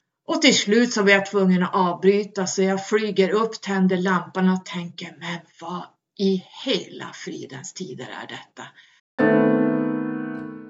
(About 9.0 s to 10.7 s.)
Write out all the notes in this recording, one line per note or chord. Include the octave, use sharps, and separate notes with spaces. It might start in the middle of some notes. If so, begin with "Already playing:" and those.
D#3 A3 B3 C4 A6